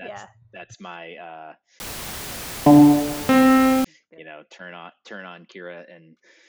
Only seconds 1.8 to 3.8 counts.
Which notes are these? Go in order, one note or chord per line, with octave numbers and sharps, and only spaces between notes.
D3
C4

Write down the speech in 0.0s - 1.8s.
That's, yeah, that's my uh,